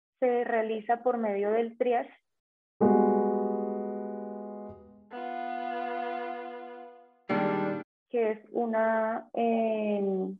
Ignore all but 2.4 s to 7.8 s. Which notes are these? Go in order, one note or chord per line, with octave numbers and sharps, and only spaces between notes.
G3 G#3 B3 F#4
B3 F4
A#2 D#3 G3 G#3 D4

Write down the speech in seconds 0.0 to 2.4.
se realiza por medio del triage,